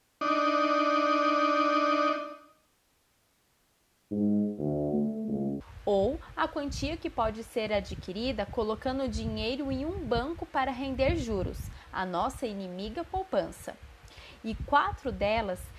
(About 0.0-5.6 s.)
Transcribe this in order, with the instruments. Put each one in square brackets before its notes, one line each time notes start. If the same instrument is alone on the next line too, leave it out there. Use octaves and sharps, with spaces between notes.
[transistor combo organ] D4 D#4
[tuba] G#2
D2
A3
C#2